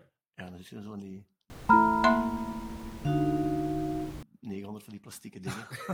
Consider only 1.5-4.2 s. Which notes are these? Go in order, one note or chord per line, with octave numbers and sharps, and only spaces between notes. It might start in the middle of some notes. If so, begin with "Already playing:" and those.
A3 E4 A#5 B5 F6
A#3 E5 C6
D3 D#4 F#4 F5